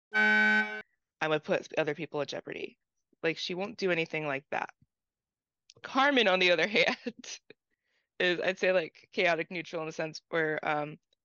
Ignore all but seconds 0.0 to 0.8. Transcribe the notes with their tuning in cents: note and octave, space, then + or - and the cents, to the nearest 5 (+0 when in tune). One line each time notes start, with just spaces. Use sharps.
G#3 +30 F#5 +45